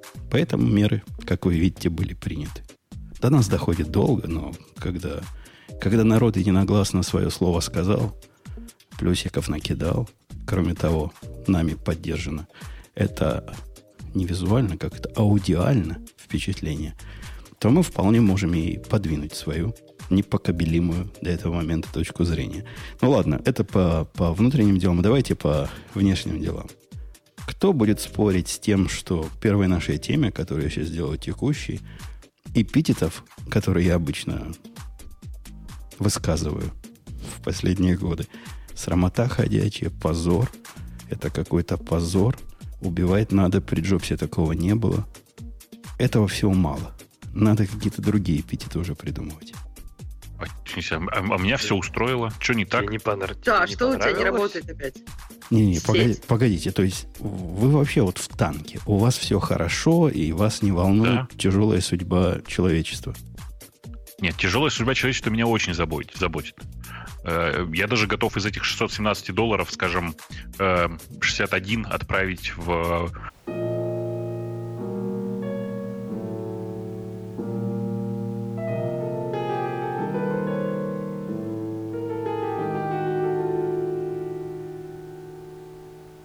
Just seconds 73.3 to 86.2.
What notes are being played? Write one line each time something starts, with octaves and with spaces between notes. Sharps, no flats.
A#2 F3 A3 D#5
B2 G3 A#3
C#5
A2 F#3 A3
A#2 G3 A#3
E5
C3 F3 A#3 D#5
A4
G#4
G4
G#4
A4
D#3 G3 A#3 A4
B4
C5
C#5
A2 E3 A3
A#4
A4
G#4
G4
D#3 G#3 G4
G4
F#4
G4
A4
F4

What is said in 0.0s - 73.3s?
Поэтому меры, как вы видите, были приняты. До нас доходит долго, но когда, когда народ единогласно свое слово сказал, плюсиков накидал, кроме того, нами поддержано, это не визуально, как это аудиально впечатление, то мы вполне можем и подвинуть свою непокобелимую до этого момента точку зрения. Ну ладно, это по, по внутренним делам. Давайте по внешним делам. Кто будет спорить с тем, что первой нашей теме, которую я сейчас делаю текущей, эпитетов, которые я обычно высказываю в последние годы, срамота ходячая, позор, это какой-то позор, убивать надо, при Джобсе такого не было. Этого всего мало. Надо какие-то другие эпитеты уже придумывать. А, а, а меня все устроило. Что не так? не понрав... Да, что у тебя не работает опять? Не-не, погодите, погодите, то есть вы вообще вот в танке, у вас все хорошо, и вас не волнует тяжелая судьба человечества. Нет, тяжелая судьба человечества меня очень заботит. заботит. Э, Я даже готов из этих 617 долларов, скажем, э, 61 отправить в